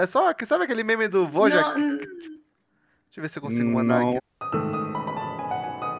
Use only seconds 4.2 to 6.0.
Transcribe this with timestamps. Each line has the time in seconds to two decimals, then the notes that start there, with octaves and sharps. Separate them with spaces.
4.41 D#6
4.52 G#2 D#3 A3 E6
4.73 D#6
4.95 B5
5.07 B5
5.17 A5
5.39 G#5
5.51 F#5
5.64 G#5
5.82 D#6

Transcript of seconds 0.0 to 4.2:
É só, sabe aquele meme do Vojak? Não, Deixa eu ver se eu consigo mandar aqui.